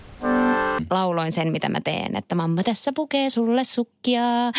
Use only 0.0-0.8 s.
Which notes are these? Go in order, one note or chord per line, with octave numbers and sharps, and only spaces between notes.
G3 B3 D4 A4 C5